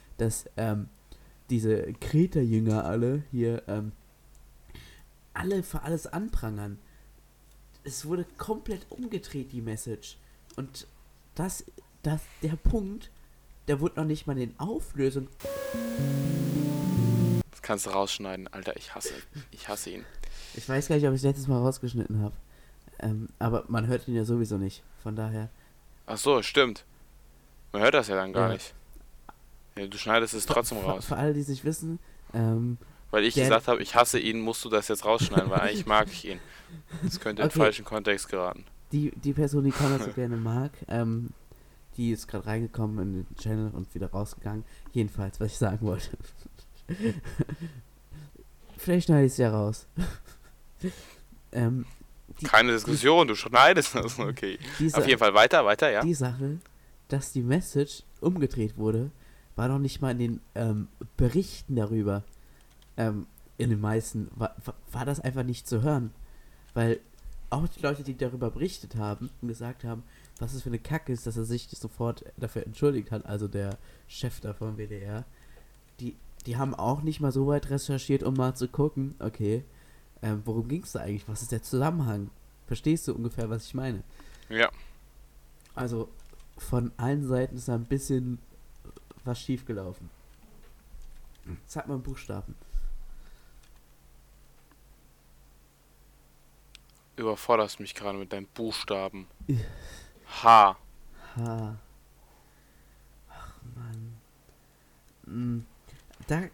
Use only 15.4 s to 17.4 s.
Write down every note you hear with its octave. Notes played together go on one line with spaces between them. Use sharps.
C#5
C5
A#3
C#3
E3
C4
D4
F#3
A#2
F3